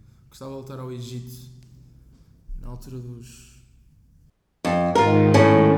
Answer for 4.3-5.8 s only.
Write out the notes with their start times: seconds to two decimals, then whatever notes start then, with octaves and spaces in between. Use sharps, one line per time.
4.65 F2
4.95 G#2 D#3 F4 A#4
5.34 A2 C#4